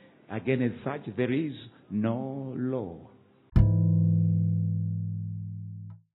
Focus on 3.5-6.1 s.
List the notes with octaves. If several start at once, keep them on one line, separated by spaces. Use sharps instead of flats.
G#2 E3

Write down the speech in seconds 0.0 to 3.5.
Again, as such, there is no law.